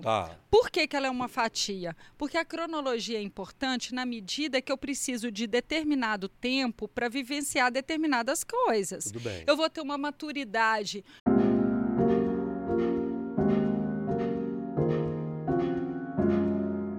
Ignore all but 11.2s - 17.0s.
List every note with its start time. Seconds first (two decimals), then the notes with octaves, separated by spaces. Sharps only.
11.26 C2 A#2 G#3 C4
11.96 D#2 C#3 F#3 A#3
12.67 F3 A#3 C#4
13.37 D#2 D#3 G#3 C4 F#4
14.07 C#3 F#3 A#3
14.77 D#3 A#3 F4 G#4 C5
15.47 C#3 F3 C4 F#4
16.17 F#2 F3 G#3 C#4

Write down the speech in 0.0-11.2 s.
Tá. Por que, que ela é uma fatia? Porque a cronologia é importante na medida que eu preciso de determinado tempo para vivenciar determinadas coisas. Tudo bem. Eu vou ter uma maturidade